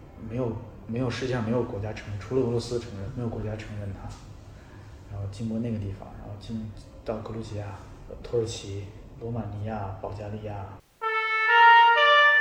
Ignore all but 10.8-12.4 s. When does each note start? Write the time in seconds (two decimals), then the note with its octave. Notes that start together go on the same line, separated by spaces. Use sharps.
11.03 A4
11.48 A#4
11.97 D5